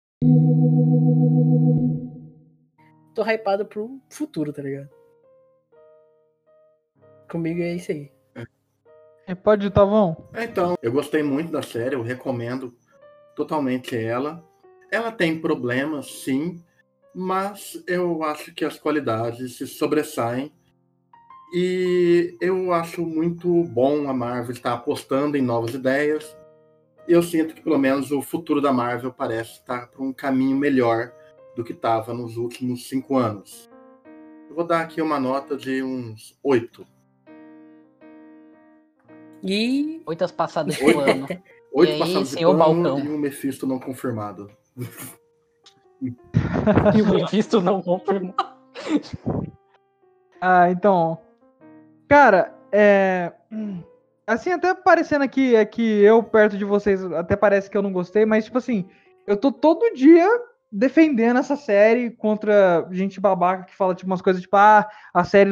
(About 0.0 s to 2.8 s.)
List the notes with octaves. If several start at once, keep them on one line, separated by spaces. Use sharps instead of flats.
D#3 B3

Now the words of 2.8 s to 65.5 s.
Tô hypado pro futuro, tá ligado? Comigo é isso aí. E pode, Tavão? É, Então, eu gostei muito da série, eu recomendo totalmente ela. Ela tem problemas, sim, mas eu acho que as qualidades se sobressaem. E eu acho muito bom a Marvel estar apostando em novas ideias. Eu sinto que pelo menos o futuro da Marvel parece estar para um caminho melhor do que estava nos últimos cinco anos. Eu vou dar aqui uma nota de uns oito. E Oito passadas de Oito. pano. Oito E aí, senhor pano Balcão? e um Mephisto não confirmado. e o Mephisto não confirmado. Ah, então. Cara, é. Assim, até parecendo aqui, é que eu perto de vocês, até parece que eu não gostei, mas, tipo assim, eu tô todo dia defendendo essa série contra gente babaca que fala, tipo, umas coisas tipo, ah, a série